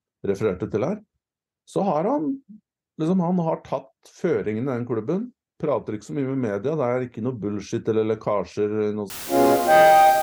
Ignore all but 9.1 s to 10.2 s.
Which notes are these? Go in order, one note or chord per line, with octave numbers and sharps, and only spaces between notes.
B2 G#3 C#4 F4
D#5 G5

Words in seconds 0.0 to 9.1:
refererte til her. så har han liksom han har tatt føringen i den klubben. Prater ikke så mye med media, det er ikke noe bullshit eller lekkasjer i noe